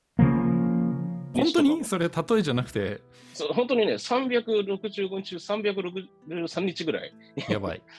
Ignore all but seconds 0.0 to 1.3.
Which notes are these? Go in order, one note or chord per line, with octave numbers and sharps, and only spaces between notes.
C#3 F3 A#3